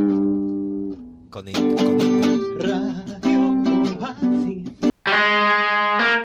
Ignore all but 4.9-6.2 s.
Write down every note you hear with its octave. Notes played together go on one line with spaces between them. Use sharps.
G3
G#3
A#3